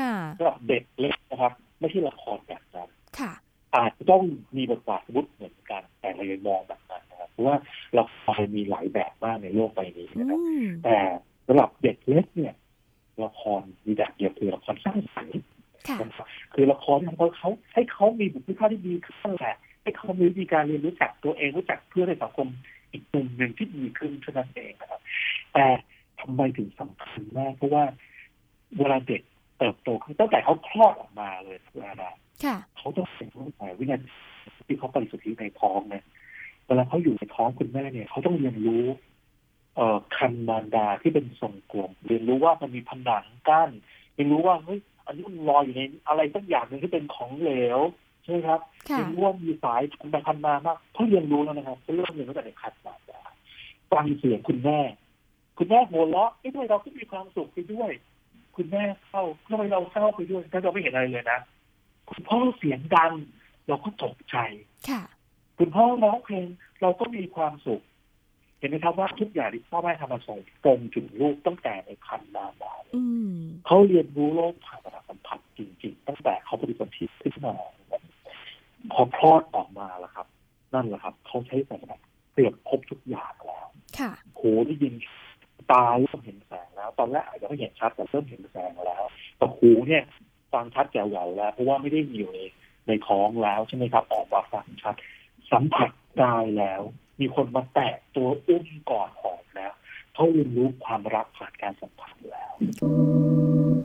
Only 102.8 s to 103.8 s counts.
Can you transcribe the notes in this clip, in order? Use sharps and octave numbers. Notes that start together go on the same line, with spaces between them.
D#3 B3 D4